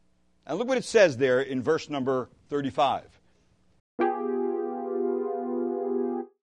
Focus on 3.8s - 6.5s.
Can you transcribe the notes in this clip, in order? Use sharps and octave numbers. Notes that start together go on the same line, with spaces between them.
B3 F4 G4 G#4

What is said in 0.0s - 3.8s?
And look what it says there in verse number 35.